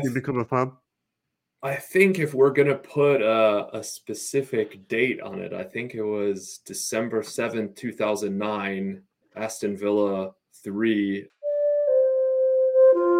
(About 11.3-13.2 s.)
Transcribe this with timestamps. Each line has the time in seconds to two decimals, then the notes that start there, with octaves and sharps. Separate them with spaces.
11.43 D5
11.87 C5
12.72 C5
12.93 F4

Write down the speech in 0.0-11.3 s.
you become a fan? I think if we're gonna put a, a, specific date on it, I think it was December seventh, two thousand nine. Aston Villa three,